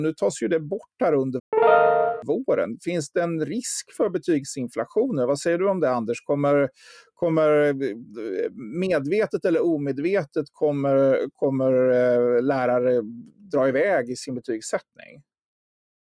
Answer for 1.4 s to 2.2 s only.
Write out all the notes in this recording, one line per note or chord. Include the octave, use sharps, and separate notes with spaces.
A4 A#4 D#5 F5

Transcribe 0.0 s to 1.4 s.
nu tas ju det bort här under